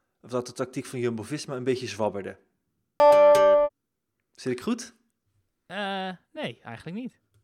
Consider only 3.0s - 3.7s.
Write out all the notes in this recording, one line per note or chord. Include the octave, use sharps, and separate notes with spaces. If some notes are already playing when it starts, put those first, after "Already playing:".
Already playing: D4
G3
G3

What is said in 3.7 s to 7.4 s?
Zit ik goed? Eh, nee, eigenlijk niet.